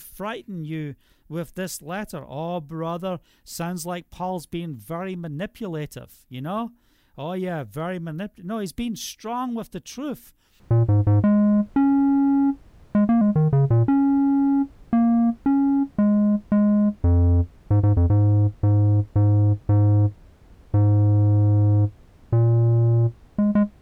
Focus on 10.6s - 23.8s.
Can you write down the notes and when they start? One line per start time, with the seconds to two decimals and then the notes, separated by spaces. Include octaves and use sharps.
10.71 A#2
10.88 G#2
11.07 G#2
11.24 G#3
11.76 C#4
12.95 G#3
13.09 A#3
13.21 G#3
13.36 D#3
13.53 C#3
13.70 A#2
13.88 C#4
14.93 A#3
15.46 C#4
15.98 G#3
16.52 G#3
17.04 F2
17.71 G#2
17.83 G#2
17.97 F2
18.10 G#2
18.63 G#2
19.16 G#2
19.69 G#2
20.74 G#2
22.32 A#2
23.38 G#3
23.55 G#3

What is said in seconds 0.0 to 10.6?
frighten you with this letter. Oh, brother, sounds like Paul's being very manipulative, you know? Oh, yeah, very manipulative. No, he's being strong with the truth.